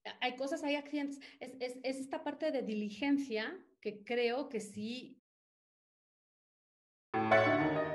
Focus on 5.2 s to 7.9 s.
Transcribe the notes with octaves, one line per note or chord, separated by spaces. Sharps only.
A2
C#5 E5 F#5 A6
D3 D#4
D#2
D#5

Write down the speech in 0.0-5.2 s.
hay cosas, hay accidentes, es, es, es esta parte de diligencia que creo que sí,